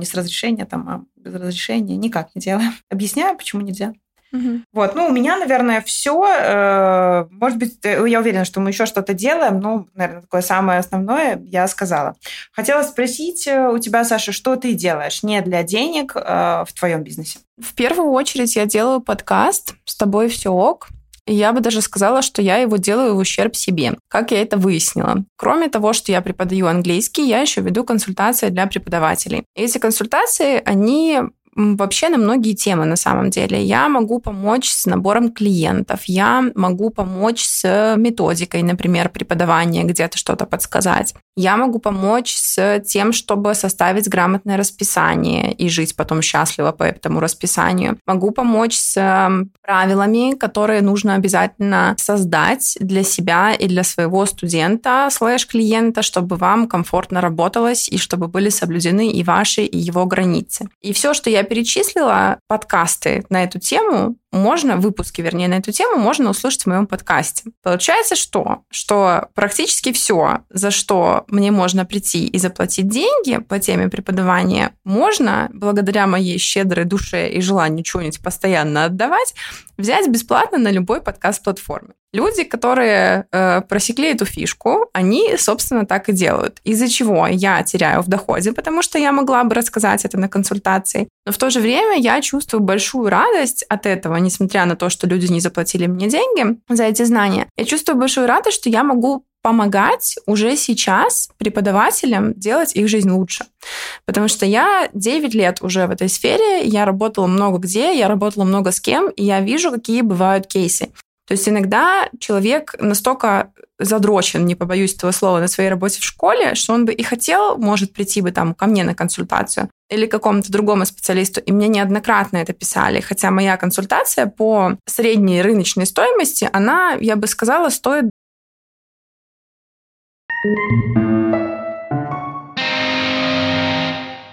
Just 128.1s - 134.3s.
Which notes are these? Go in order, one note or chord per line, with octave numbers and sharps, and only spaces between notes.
A#5
G#3
C6
A#2
A2
E5
D3
C#6
C4 D#4